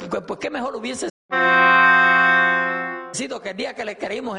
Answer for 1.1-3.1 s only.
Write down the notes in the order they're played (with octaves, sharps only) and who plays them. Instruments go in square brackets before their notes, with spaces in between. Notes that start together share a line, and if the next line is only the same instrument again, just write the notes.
[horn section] F3 C4 F#4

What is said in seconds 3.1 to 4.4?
sido que el día que le creímos